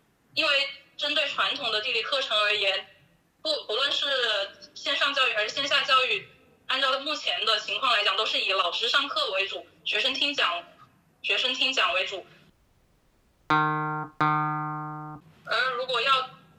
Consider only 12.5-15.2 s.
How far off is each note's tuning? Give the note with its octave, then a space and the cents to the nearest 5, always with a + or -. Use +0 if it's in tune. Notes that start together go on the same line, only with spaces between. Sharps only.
D#3 -30
D#3 -40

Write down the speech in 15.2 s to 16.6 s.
而如果要